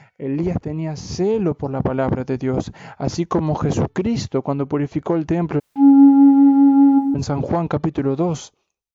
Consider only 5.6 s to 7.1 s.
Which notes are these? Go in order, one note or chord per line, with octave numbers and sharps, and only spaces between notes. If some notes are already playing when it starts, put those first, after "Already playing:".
C#4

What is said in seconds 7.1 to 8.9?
en San Juan capítulo 2